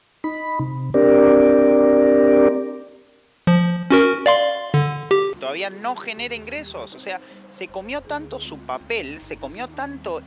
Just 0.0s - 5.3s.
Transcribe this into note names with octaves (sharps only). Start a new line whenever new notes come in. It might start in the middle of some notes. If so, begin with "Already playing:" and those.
D#4 B5
C3
C4 D4 G4 A#4 D5
F3
C#4 F#4 A#4
D5 F5 C6
D3
G4